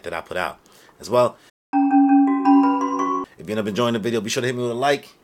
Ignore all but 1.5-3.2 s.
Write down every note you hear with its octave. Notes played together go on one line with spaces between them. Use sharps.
C#4 A#5
C#4
C#4
F#4
C#4 B5
B4 B5
F#4 C6
F#4 C#6